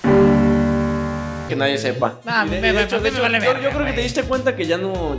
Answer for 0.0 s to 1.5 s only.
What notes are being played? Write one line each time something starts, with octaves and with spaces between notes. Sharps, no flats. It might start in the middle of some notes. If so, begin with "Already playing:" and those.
D#2 D3 G3